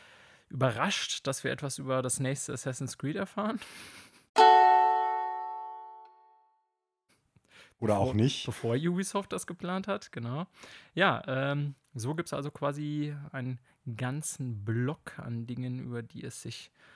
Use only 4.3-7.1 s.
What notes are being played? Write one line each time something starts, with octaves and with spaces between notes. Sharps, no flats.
F#4 A4 E5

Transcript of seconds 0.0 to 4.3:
überrascht, dass wir etwas über das nächste Assassin's Creed erfahren.